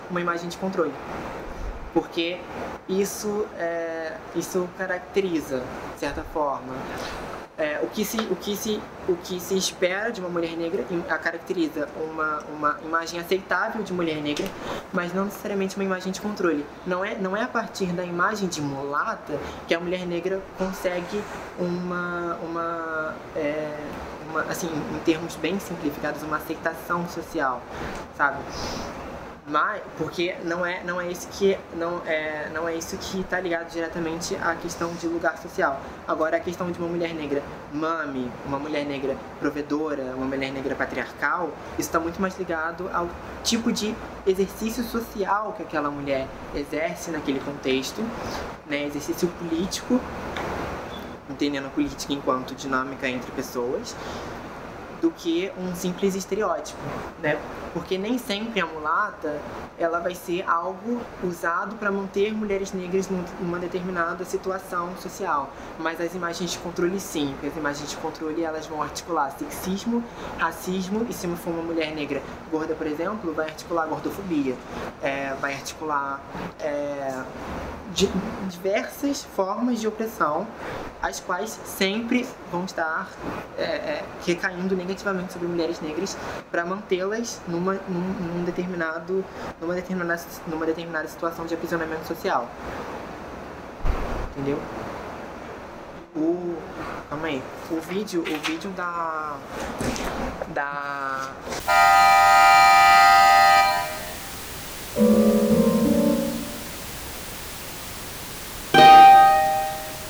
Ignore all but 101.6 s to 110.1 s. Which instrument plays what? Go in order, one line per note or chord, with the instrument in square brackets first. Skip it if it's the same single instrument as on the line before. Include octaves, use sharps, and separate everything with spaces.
[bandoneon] D#5 F5 G5 A5 B5 F6
[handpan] F#3 G#3 A3 B4 C#5 D5
F4 D#5
F3 A#3 A#4 C5
C#4 D4
[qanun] D#5 G5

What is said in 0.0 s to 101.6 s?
uma imagem de controle. Porque isso, é, isso caracteriza, de certa forma, é, o, que se, o, que se, o que se espera de uma mulher negra a caracteriza uma, uma imagem aceitável de mulher negra, mas não necessariamente uma imagem de controle. Não é, não é a partir da imagem de mulata que a mulher negra consegue uma, uma é, uma, assim, em termos bem simplificados, uma aceitação social, sabe? Mas, porque não é, não é isso que não é, não é isso que está ligado diretamente à questão de lugar social. Agora a questão de uma mulher negra mame, uma mulher negra provedora, uma mulher negra patriarcal, isso está muito mais ligado ao tipo de exercício social que aquela mulher exerce naquele contexto, né? Exercício político entendendo a política enquanto dinâmica entre pessoas, do que um simples estereótipo, né? Porque nem sempre a mulata ela vai ser algo usado para manter mulheres negras numa determinada situação social, mas as imagens de controle sim, as imagens de controle elas vão articular sexismo, racismo e se for uma mulher negra gorda, por exemplo, vai articular gordofobia, é, vai articular é, diversas formas de opressão, as quais sempre vão estar é, é, recaindo negativamente sobre mulheres negras para mantê-las numa, num, num, determinado, numa, determinada, numa determinada situação de aprisionamento social. Entendeu? O. Calma aí. O vídeo, o vídeo da. Da.